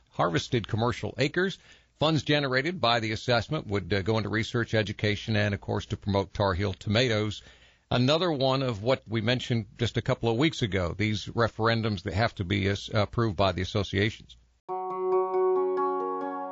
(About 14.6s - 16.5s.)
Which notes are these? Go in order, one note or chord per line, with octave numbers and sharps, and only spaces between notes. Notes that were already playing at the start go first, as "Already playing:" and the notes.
F#3
F#3
F#3
F#4
C#4
C#4
A#4
C#4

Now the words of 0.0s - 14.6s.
harvested commercial acres. Funds generated by the assessment would uh, go into research, education, and of course to promote Tar Heel tomatoes. Another one of what we mentioned just a couple of weeks ago, these referendums that have to be uh, approved by the associations.